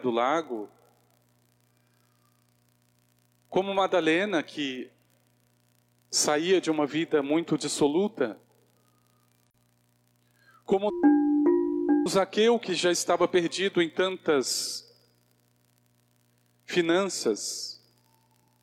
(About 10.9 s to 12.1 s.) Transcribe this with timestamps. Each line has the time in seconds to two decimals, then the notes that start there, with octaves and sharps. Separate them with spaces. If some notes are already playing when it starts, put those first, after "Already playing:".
Already playing: F4
11.03 D4
11.46 F4
11.89 D4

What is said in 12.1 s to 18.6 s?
Zaqueu que já estava perdido em tantas finanças,